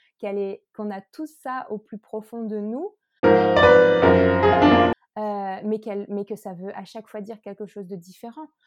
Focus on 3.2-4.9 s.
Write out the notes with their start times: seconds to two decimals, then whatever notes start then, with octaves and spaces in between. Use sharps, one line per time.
3.23 G#2 F3 A#4
3.56 D5
3.63 B4
4.02 F#2 F3 A#4
4.43 G#4
4.52 F4
4.62 D4
4.71 A#3